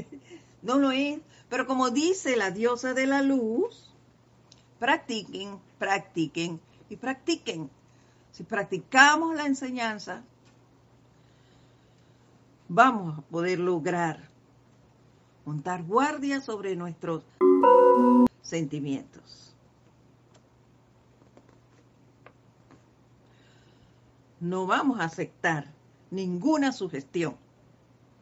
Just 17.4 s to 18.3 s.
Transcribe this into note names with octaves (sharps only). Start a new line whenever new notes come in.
C#4 F#4 D6
B4 C5 A#5 B5
B3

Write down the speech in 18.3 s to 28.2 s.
sentimientos. No vamos a aceptar ninguna sugestión